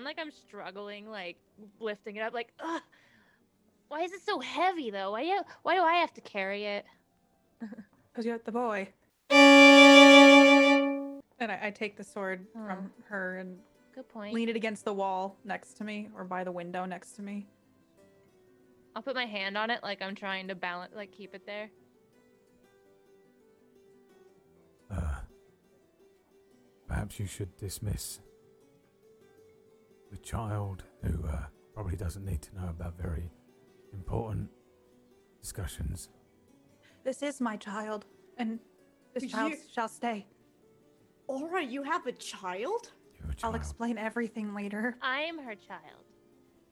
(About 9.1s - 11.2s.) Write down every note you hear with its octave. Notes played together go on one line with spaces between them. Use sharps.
C#4 D5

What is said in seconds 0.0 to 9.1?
like I'm struggling, like lifting it up, like, ugh. Why is it so heavy though? Why, you, why do I have to carry it? Because you're the boy.